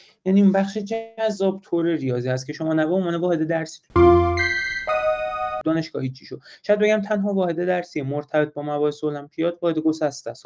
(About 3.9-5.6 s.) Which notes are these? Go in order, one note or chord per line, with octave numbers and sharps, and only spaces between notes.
F2 F4 C6 D6
G6 B6 C7
D#5 F#5 D#6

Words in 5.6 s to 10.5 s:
دانشگاه چی شو شاید بگم تنها واحد درسی مرتبط با مباحث المپیاد واحد گسسته است.